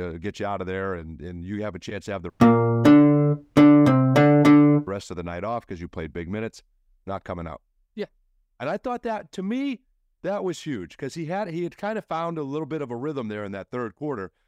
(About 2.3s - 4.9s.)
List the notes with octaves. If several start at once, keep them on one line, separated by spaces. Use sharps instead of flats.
A#2 A#3
D3 D4
D3 D4
C3 C4
D3 D4
D3 D4